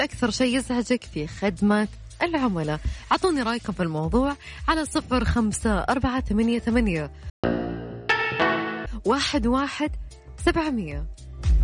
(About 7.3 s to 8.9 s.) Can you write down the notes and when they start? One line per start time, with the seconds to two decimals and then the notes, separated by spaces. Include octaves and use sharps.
7.44 A#1
8.09 A4 A#4 G#5 A5
8.40 E3 A3 F#4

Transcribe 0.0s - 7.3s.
أكثر شيء يزعجك في خدمة العملاء؟ أعطوني رأيكم في الموضوع على صفر خمسة أربعة ثمانية, ثمانية